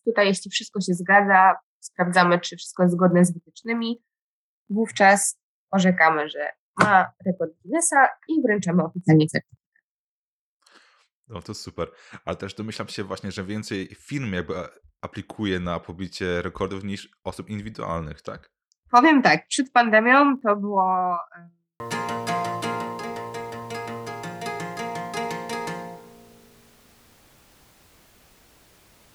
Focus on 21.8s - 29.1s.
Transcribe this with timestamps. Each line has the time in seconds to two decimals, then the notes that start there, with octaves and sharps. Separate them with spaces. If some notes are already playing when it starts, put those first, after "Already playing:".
Already playing: A#2
21.91 F3 A#3 F4 G#4
22.09 A#2
22.27 F3 A#3 F4 G#4
22.44 A#2
22.62 F3 A#3 F4 G#4
22.80 A#2
22.99 A#3 G#4
23.16 A#2
23.34 A#3 G#4
23.52 A#2
23.70 A#3 G#4
23.87 A#2
24.06 A#3 G#4
24.23 F3
24.41 A#3 G#4
24.60 F3
24.77 A#3 G#4
24.95 F3
25.14 A#3 G#4
25.30 F3
25.49 A#3 G#4
25.67 F3